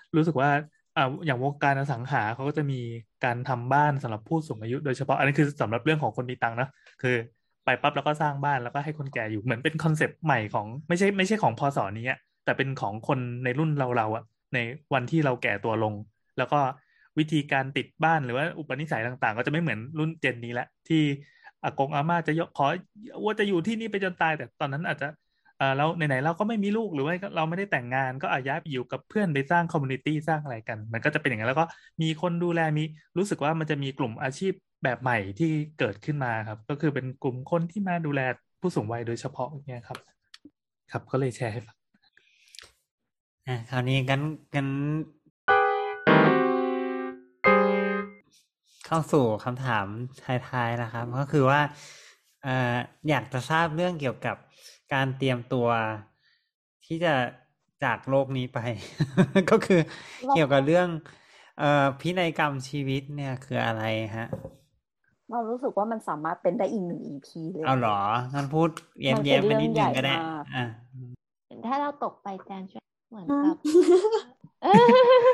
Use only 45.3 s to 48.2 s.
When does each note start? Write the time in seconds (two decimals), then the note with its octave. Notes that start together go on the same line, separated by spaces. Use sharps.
45.48 G#4 B4 G5 D6 F#6
46.07 D#3 E3 G3 A3 C4
46.24 C4 F#4 G4
47.44 G3 G#4 C5 D#6 C7